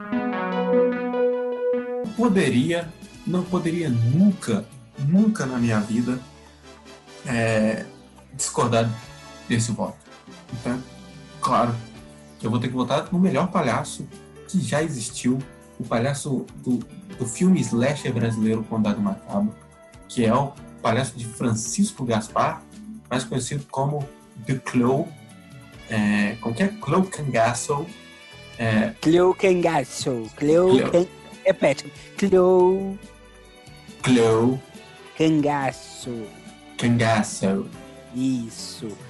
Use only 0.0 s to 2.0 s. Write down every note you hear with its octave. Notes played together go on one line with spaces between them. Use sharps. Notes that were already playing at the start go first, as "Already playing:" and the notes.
Already playing: G#3
B3
F#3
B4
B3
B3
B4
B4
B4
B3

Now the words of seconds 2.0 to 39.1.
poderia, não poderia nunca, nunca na minha vida é, discordar desse voto. Então, claro, eu vou ter que votar no melhor palhaço que já existiu, o palhaço do, do filme slasher brasileiro Condado Macabro, que é o palhaço de Francisco Gaspar, mais conhecido como The Clow, é, como que é? Clow Cangaço. É, Clow Cangaço. Clow. Repete. Clou. Clou. Cangaço. Cangaço. Isso.